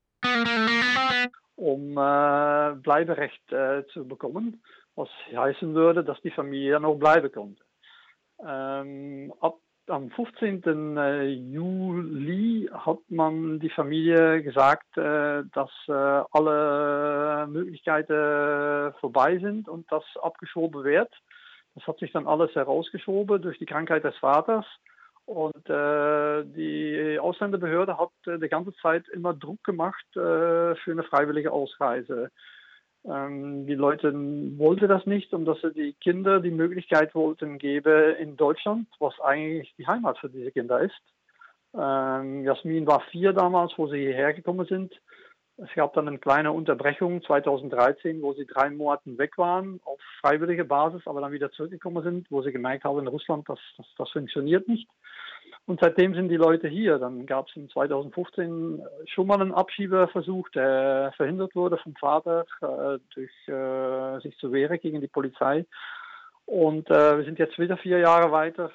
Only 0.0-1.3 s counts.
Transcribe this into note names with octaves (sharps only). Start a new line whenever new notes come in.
B3
A#3
A#3
A3
A#3
B3
C4
B3